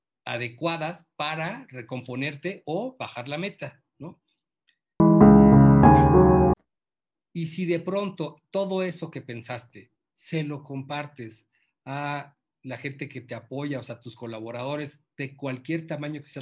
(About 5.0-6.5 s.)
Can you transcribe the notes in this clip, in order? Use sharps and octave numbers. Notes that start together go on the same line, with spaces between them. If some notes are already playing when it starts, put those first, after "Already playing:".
Already playing: E3 G#3
C#2
C#3
D#2 G#5
F#3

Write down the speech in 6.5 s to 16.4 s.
Y si de pronto todo eso que pensaste se lo compartes a la gente que te apoya, o sea, tus colaboradores de cualquier tamaño que sea